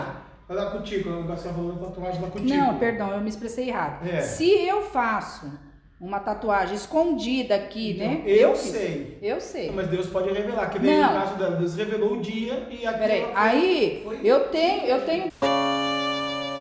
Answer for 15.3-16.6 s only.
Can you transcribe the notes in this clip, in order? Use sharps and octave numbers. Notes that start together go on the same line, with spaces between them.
C#3 D5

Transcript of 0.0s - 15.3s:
sinceros. Mas da cutícula, o negócio tá falando da tatuagem da cutícula. Não, perdão, eu me expressei errado. É. Se eu faço uma tatuagem escondida aqui, né? Então, Eu fiz. sei. Eu sei. Mas Deus pode revelar, que nem Não. caso dela, Deus revelou o dia e Peraí, foi- aí foi- eu tenho, eu tenho